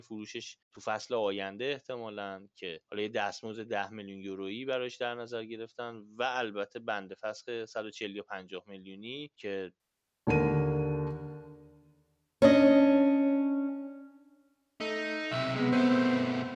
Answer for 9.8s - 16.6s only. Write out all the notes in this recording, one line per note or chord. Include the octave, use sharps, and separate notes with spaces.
D#2 D3 A#4 D#7
C#4 D4 D#5
A3 D#4
B1 C3 E5
G#3 B3
B2 A3 C4